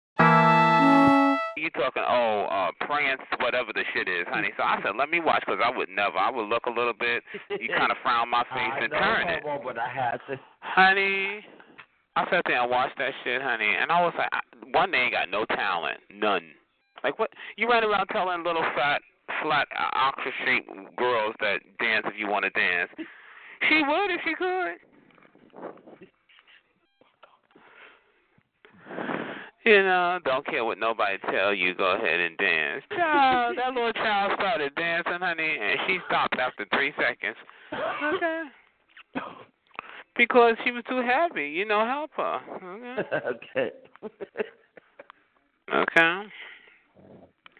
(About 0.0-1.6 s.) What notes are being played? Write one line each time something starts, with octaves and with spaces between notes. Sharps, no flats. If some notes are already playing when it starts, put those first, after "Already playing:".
E3 A#3 E4 E5 A5
C#4